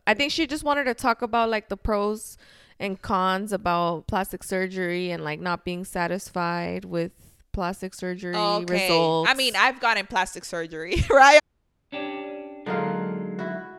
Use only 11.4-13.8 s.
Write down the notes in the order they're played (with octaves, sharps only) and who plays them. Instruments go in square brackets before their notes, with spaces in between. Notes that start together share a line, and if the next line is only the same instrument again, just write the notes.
[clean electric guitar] C#4 D4 G4
[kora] D3 D#4 F4 [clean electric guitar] F#3 G#3 A#3
[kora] E4 F#4